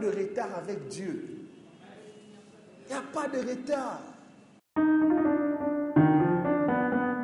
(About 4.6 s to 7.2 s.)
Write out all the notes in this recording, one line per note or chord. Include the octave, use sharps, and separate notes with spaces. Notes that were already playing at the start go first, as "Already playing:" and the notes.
D#4
D#4
F4
D#4
D4
D4
D#3
F3
D4
B3
B3